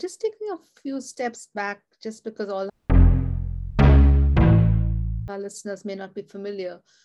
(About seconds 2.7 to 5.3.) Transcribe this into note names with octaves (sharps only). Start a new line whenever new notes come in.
F1
C#2
A1